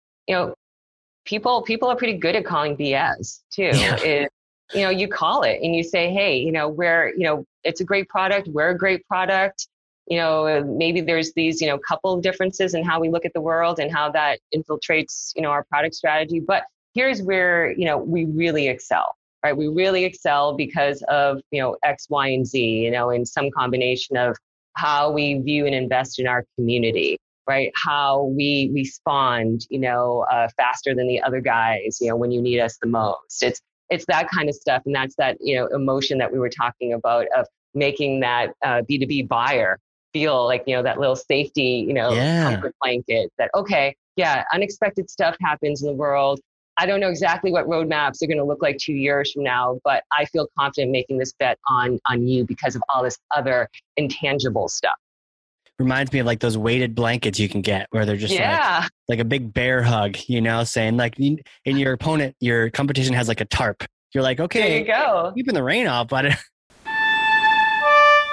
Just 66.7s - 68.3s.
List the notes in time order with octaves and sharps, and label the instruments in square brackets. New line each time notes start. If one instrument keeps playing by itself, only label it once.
[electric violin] A5
[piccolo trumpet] D5